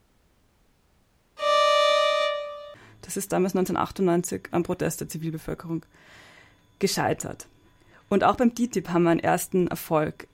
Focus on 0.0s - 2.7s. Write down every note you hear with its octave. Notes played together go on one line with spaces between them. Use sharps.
D5 D#5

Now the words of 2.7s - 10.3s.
Das ist damals 1998 am Protest der Zivilbevölkerung gescheitert. Und auch beim TTIP haben wir einen ersten Erfolg.